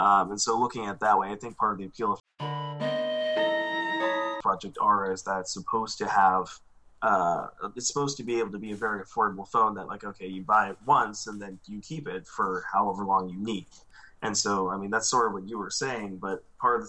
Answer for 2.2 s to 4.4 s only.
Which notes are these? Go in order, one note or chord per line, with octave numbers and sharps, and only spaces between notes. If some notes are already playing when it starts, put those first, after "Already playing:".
D3 A#4 B5
B3 C4 A#4 D#5
D#4 E4 A4 A#5
C#5 A5 B5 D#6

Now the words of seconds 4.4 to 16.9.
Project Ara is that it's supposed to have uh, it's supposed to be able to be a very affordable phone that like okay you buy it once and then you keep it for however long you need. And so i mean that's sort of what you were saying but part of the